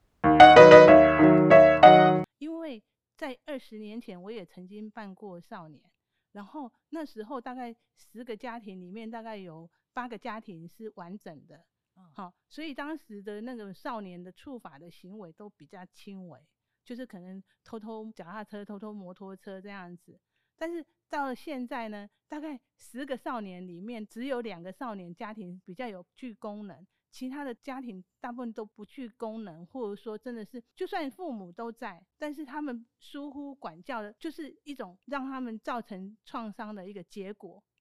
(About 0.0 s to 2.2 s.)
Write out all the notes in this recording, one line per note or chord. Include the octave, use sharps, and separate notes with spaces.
D#2
D#5 F#5
D#3 F#3 B4 D#5
B4 D#5
D#2 C#5 E5
D#3 F#3
D#2 C#5 E5
D#3 F#3 D#5 F#5